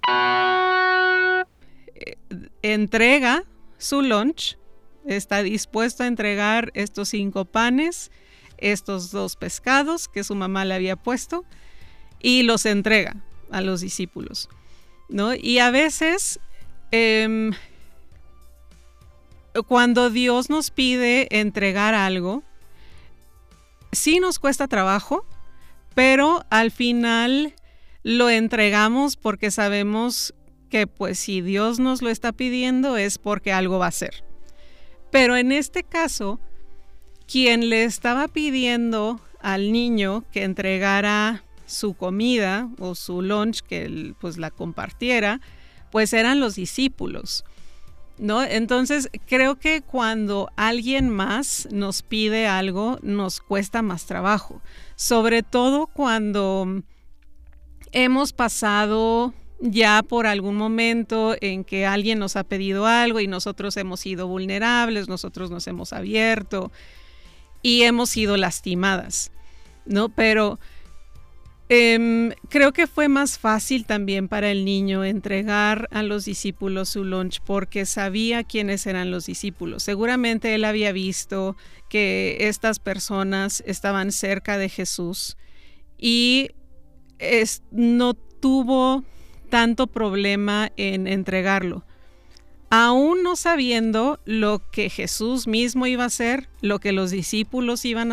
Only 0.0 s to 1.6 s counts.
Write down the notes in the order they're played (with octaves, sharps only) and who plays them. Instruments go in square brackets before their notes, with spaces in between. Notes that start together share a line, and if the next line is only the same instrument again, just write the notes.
[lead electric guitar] F#4 B5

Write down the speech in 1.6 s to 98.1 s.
eh, entrega su lunch, está dispuesto a entregar estos cinco panes, estos dos pescados que su mamá le había puesto y los entrega a los discípulos. ¿no? Y a veces, em, cuando Dios nos pide entregar algo, sí nos cuesta trabajo, pero al final lo entregamos porque sabemos que pues si Dios nos lo está pidiendo es porque algo va a ser. Pero en este caso, quien le estaba pidiendo al niño que entregara su comida o su lunch, que pues la compartiera, pues eran los discípulos. ¿No? Entonces, creo que cuando alguien más nos pide algo, nos cuesta más trabajo. Sobre todo cuando hemos pasado ya por algún momento en que alguien nos ha pedido algo y nosotros hemos sido vulnerables, nosotros nos hemos abierto y hemos sido lastimadas, ¿no? Pero em, creo que fue más fácil también para el niño entregar a los discípulos su lunch porque sabía quiénes eran los discípulos. Seguramente él había visto que estas personas estaban cerca de Jesús y no tuvo tanto problema en entregarlo. Aún no sabiendo lo que Jesús mismo iba a hacer, lo que los discípulos iban